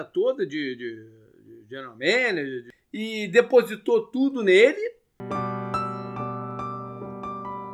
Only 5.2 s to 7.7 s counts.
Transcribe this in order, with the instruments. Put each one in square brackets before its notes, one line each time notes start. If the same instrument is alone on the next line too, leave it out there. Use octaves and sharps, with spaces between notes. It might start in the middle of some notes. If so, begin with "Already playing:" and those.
Already playing: [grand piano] B2 G3
B2 G3 D6
E6
B2 G3 D6
D6
B2 G3
D6
B5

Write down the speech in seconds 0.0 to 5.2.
toda de, de, de general manager e depositou tudo nele